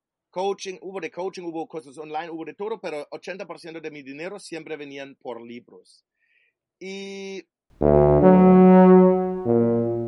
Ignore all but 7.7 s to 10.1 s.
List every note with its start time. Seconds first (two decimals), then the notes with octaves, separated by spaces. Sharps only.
7.81 D2
8.22 F#3
9.45 A#2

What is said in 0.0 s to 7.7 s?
coaching, hubo de coaching, hubo cosas online, hubo de todo, pero 80% de mi dinero siempre venían por libros. Y